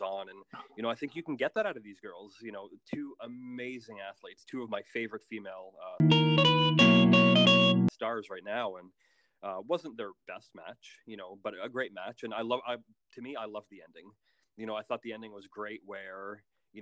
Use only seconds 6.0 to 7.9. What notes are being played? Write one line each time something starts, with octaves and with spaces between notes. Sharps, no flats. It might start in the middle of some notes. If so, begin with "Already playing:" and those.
Already playing: D#3 A#3 E4
A#4
C#5
B4
B2 F#3 A#3 E4 C#5
C#5
D#5
C#5